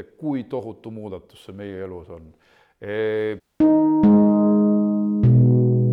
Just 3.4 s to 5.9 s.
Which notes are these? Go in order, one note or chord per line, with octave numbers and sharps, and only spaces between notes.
D#4
G#3
B2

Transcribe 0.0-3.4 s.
kui tohutu muudatus see meie elus on eh,.